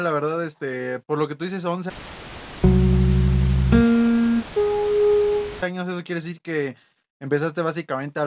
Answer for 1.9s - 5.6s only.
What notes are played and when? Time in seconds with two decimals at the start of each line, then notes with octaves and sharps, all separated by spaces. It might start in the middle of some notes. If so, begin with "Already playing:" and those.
2.64 C2 F#3
3.72 A#3
4.56 G#4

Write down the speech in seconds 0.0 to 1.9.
la verdad, este, por lo que tú dices, 11